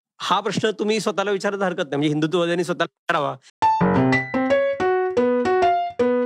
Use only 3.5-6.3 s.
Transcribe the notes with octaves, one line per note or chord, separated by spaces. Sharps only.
A5
F#1
C3
B6
C4
C#5
F#4
B3
F#4
F5
B3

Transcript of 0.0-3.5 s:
हा प्रश्न तुम्ही स्वतःला विचारत हरकत नाही. म्हणजे हिंदुत्ववाद्यांनी स्वतःला विचारावा